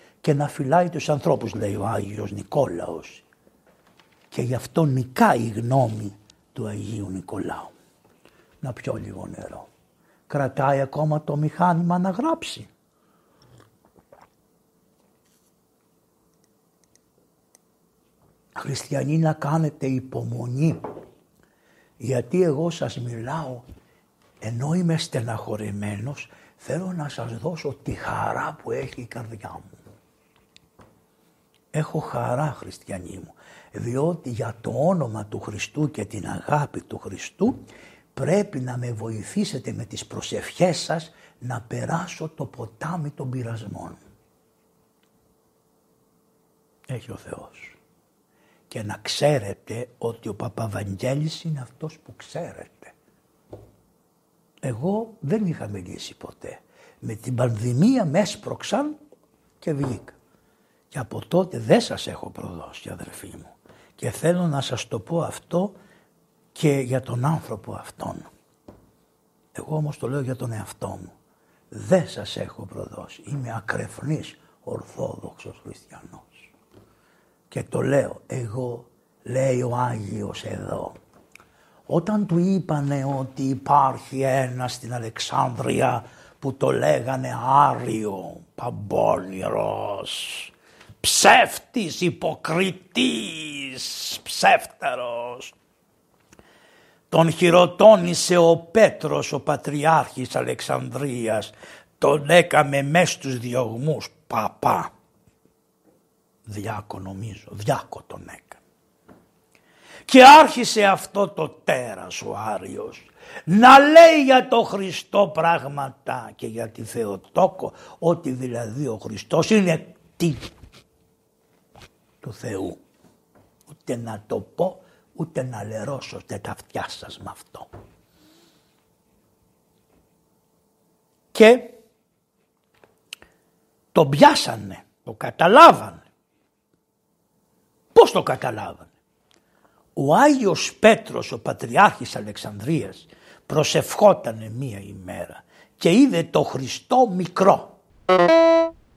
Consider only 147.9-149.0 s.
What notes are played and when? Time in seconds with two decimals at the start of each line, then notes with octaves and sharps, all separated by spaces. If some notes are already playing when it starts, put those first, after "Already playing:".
148.09 F#3
148.18 F3
148.28 E4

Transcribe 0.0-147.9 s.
και να φυλάει τους ανθρώπους λέει ο Άγιος Νικόλαος και γι' αυτό νικάει η γνώμη του Αγίου Νικολάου. Να πιω λίγο νερό. Κρατάει ακόμα το μηχάνημα να γράψει. Χριστιανοί να κάνετε υπομονή γιατί εγώ σας μιλάω ενώ είμαι στεναχωρημένος θέλω να σας δώσω τη χαρά που έχει η καρδιά μου. Έχω χαρά χριστιανοί μου, διότι για το όνομα του Χριστού και την αγάπη του Χριστού πρέπει να με βοηθήσετε με τις προσευχές σας να περάσω το ποτάμι των πειρασμών. Έχει ο Θεός. Και να ξέρετε ότι ο Παπαβαγγέλης είναι αυτός που ξέρετε. Εγώ δεν είχα μιλήσει ποτέ. Με την πανδημία με έσπρωξαν και βγήκα. Και από τότε δεν σας έχω προδώσει αδερφοί μου. Και θέλω να σας το πω αυτό και για τον άνθρωπο αυτόν. Εγώ όμως το λέω για τον εαυτό μου. Δεν σας έχω προδώσει. Είμαι ακρεφνής ορθόδοξος χριστιανός. Και το λέω εγώ, λέει ο Άγιος εδώ. Όταν του είπανε ότι υπάρχει ένα στην Αλεξάνδρεια που το λέγανε Άριο, Παμπώνηρος, ψεύτης, υποκριτής, ψεύτερος. Τον χειροτώνησε ο Πέτρος, ο πατριάρχης Αλεξανδρίας, τον έκαμε μες στους διωγμούς παπά. Διάκο νομίζω, διάκο τον έκανε. Και άρχισε αυτό το τέρας ο Άριος να λέει για το Χριστό πράγματα και για τη Θεοτόκο ότι δηλαδή ο Χριστός είναι τι; Του Θεού. Ούτε να το πω, ούτε να λερώσω τα αυτιά σας με αυτό. Και το πιάσανε, το καταλάβανε. Πώς το καταλάβανε; Ο Άγιος Πέτρος, ο Πατριάρχης Αλεξανδρίας, προσευχότανε μία ημέρα και είδε το Χριστό μικρό.